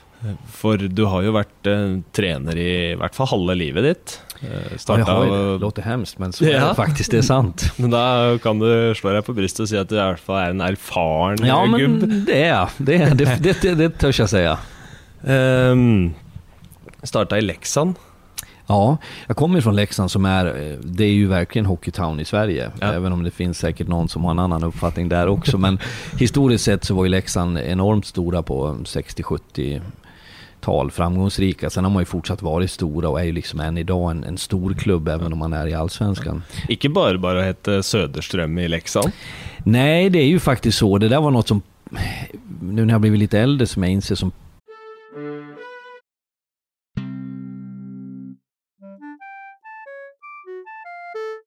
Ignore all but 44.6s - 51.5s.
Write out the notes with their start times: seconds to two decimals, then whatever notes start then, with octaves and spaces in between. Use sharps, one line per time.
44.70 A4
45.13 D3
45.58 B4
46.97 C3 G3 C4
48.81 G3
49.00 D4
49.21 G5
49.65 A5
49.86 C#5
50.23 D6
50.46 F#4
50.66 A5
50.85 F5
51.15 A4